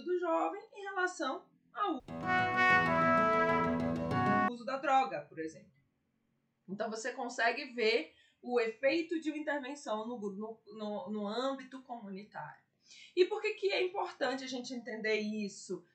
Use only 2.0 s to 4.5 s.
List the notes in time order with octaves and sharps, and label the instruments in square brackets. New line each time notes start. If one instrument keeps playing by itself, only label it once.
[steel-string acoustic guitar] E2
[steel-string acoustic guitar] E4 [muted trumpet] F#4
[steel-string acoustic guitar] B2
[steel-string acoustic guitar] B2 [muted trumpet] F#4
[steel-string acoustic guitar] E2
[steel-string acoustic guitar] E2 [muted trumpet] E4
[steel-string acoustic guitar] E2
A3
E2
E2
E2
E2
E2
[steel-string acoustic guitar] C#3 [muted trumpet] F#4
[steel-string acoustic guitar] G#3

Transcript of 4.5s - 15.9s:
uso da droga, por exemplo. Então, você consegue ver o efeito de uma intervenção no, no, no, no âmbito comunitário. E por que, que é importante a gente entender isso,